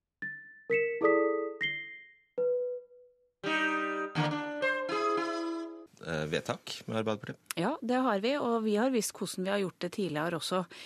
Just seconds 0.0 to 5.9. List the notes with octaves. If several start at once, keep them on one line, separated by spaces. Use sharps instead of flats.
A6
A#4 B6 C#7 E7
E4 G#4 A4 D5 D#6 B6
A#6 C7 G7
B4
G3 D#4
D#2 D3 A#3
D4
C5
E4 G#4
E4